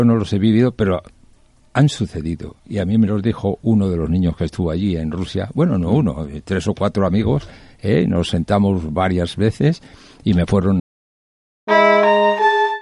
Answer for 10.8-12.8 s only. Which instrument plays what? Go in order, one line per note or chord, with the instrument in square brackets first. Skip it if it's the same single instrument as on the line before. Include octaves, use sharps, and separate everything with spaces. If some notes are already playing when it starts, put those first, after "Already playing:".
[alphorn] G#3 [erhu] E4
[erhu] A#5
[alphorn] G#4 [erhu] A5